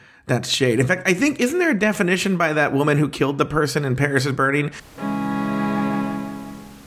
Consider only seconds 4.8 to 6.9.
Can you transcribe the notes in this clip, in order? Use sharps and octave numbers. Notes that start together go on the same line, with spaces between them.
C#3 E3 G#3 C#4 E4 G#4